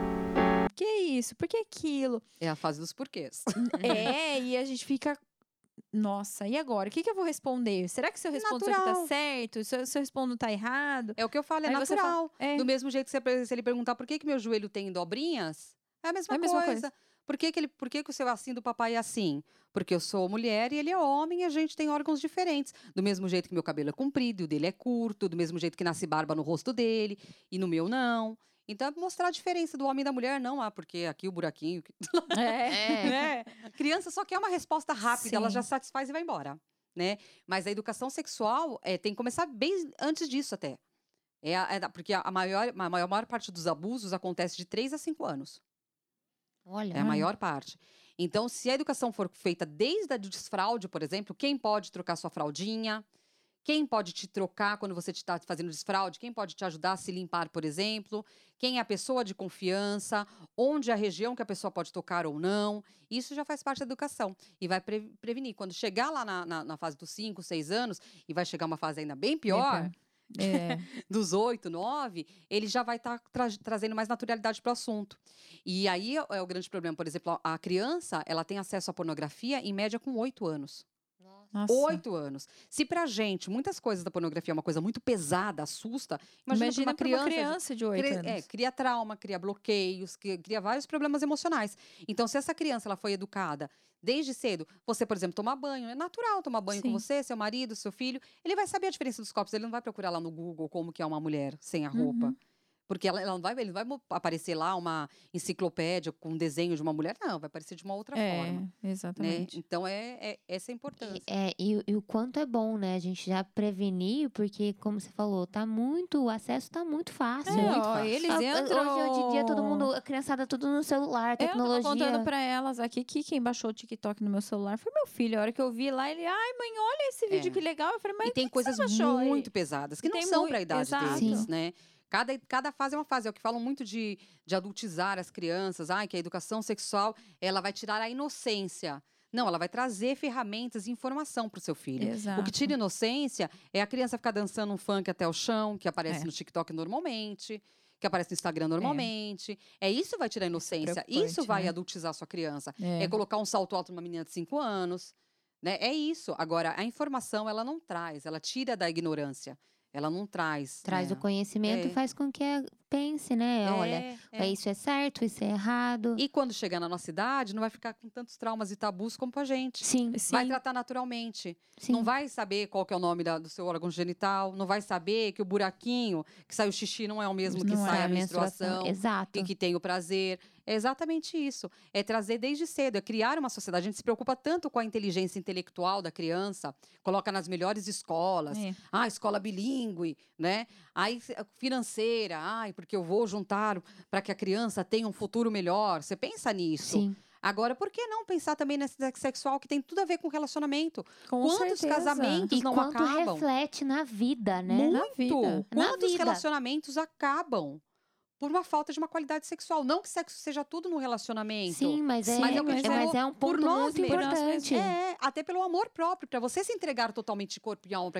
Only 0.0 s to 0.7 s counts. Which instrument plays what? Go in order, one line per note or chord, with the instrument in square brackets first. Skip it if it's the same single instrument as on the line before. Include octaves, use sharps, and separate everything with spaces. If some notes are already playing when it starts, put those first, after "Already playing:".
Already playing: [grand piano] F#3 A3 C#4 G4
F#3 A3 C#4 G4